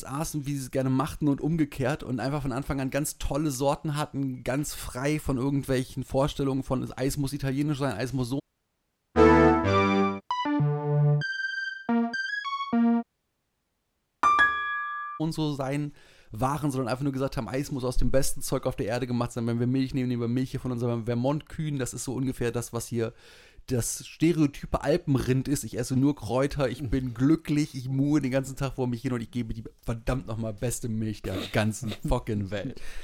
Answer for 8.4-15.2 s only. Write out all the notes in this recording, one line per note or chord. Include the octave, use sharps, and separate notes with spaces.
D#2 B3 E4 A4
G2 G3 D6
B5
D4
D3
G6
A#3
G6
G#6
C#6
A#3
D6
G#6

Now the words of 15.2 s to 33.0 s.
und so sein, waren, sondern einfach nur gesagt haben, Eis muss aus dem besten Zeug auf der Erde gemacht sein. Wenn wir Milch nehmen, nehmen wir Milch hier von unseren Vermont-Kühen. Das ist so ungefähr das, was hier das stereotype Alpenrind ist. Ich esse nur Kräuter, ich bin glücklich, ich muhe den ganzen Tag vor mich hin und ich gebe die verdammt nochmal beste Milch der ganzen fucking Welt.